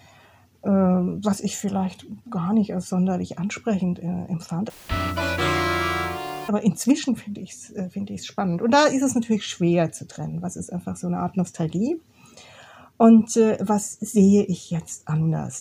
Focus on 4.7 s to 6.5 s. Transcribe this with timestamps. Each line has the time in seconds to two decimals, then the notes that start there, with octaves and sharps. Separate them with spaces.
4.91 F2 F#3 D4 E5
5.17 C#4 E4 B4 D5 A5
5.38 D3 F#3 A#3 E4 F4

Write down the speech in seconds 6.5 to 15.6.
Aber inzwischen finde ich es äh, find spannend. Und da ist es natürlich schwer zu trennen. Was ist einfach so eine Art Nostalgie? Und äh, was sehe ich jetzt anders?